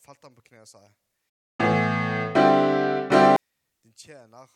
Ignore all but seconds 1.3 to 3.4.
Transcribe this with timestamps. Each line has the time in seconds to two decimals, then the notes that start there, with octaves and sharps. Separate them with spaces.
1.59 A2 E3 B3
2.35 D3 G3 C4 E4 G4
3.10 D3 G3 C4 E4 G4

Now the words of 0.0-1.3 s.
falt han på kne og sa,